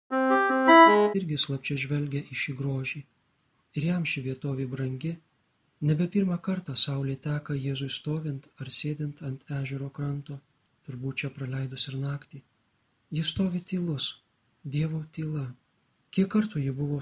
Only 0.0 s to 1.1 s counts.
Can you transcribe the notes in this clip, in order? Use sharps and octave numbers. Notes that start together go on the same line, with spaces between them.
C4
G4
C4
E4 B5
G#3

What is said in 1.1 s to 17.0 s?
irgi slapčia žvelgia į šį grožį. Ir jam ši vietovė brangi, nebe pirmą kartą saulė teka Jėzui stovint ar sėdint ant ežero kranto, turbūt čia praleidus ir naktį. Jis stovi tylus, Dievo tyla. Kiek kartų ji buvo